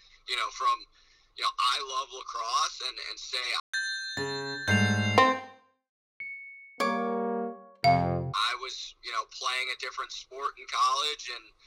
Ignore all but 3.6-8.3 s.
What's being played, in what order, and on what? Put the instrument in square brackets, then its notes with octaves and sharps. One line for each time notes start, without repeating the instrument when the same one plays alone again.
[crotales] G6 A6
[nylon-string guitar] C#3 [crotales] A6
[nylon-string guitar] G#2 G3 A3 [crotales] G6 C7 F7
[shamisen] C4 [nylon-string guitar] G5
[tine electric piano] C#7
[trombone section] G3 A#3 [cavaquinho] C#5 D6
[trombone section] F2 [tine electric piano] C3 [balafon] F5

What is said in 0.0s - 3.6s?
you know from you know I love lacrosse, and and say